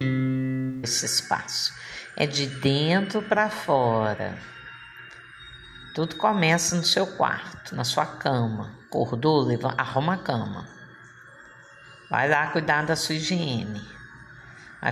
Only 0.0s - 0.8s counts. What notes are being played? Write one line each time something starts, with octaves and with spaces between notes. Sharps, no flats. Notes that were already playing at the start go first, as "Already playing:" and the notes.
C3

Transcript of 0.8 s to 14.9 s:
esse espaço. É de dentro para fora. Tudo começa no seu quarto, na sua cama. Acordou, arruma a cama. Vai lá cuidar da sua higiene. Vai